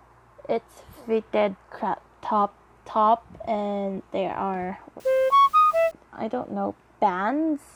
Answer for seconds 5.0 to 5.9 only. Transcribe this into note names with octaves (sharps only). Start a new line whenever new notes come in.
C5
C#6
D#6
E5